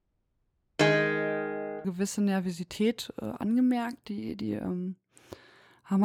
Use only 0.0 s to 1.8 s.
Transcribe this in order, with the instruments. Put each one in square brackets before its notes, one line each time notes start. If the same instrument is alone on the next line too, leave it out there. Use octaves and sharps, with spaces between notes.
[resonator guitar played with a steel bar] D#3 G#3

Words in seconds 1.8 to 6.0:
gewisse Nervosität äh, angemerkt. Die, die ähm, haben